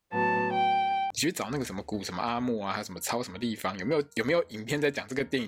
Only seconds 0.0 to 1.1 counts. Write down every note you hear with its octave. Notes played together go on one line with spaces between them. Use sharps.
A2 F#3 B3 A5
G5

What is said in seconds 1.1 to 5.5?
你去找那个什么古什么阿木啊，还有什么超什么地方，有没有有没有影片在讲这个电影？